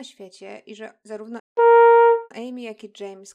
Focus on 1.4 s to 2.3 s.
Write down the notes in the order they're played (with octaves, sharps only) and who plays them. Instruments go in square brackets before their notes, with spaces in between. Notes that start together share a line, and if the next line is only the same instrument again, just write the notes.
[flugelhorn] A#4